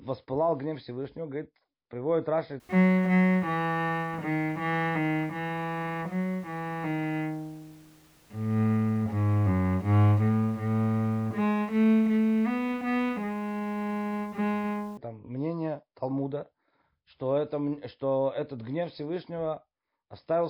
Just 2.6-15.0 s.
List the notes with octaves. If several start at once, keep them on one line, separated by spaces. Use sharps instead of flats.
F#3
F#3
E3
D#3
E3
D#3
E3
F#3
E3
D#3
A2
G#2
F#2
G#2
A2
A2
G#3
A3
A3
B3
B3
G#3
G#3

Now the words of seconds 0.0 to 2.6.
воспылал гнев Всевышнего, говорит, приводит Раши